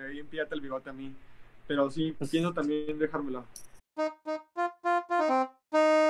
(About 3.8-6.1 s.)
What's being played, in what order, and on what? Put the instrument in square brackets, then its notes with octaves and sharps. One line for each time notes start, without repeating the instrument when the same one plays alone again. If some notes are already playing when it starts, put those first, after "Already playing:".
[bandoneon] D#4
D#4
F4
F4
F4
D#4
C4
D#4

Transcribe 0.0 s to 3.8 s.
me ve bien el bigote a mí. Pero sí, pues, pienso también dejármelo.